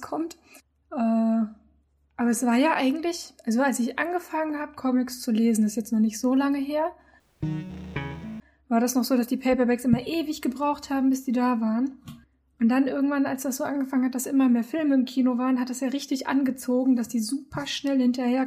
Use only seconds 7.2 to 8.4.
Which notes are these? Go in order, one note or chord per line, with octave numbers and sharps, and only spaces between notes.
D#3 F#3
D#2
C#3 E3
A3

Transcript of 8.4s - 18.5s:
war das noch so, dass die Paperbacks immer ewig gebraucht haben, bis die da waren. Und dann irgendwann, als das so angefangen hat, dass immer mehr Filme im Kino waren, hat das ja richtig angezogen, dass die super schnell hinterher